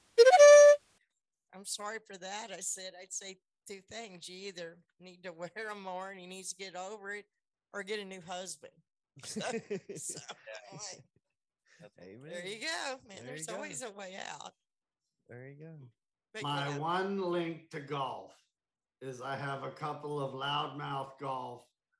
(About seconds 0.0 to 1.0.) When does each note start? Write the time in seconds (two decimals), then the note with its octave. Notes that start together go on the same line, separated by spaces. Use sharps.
0.18 A#4
0.25 C5
0.31 F#5
0.38 D5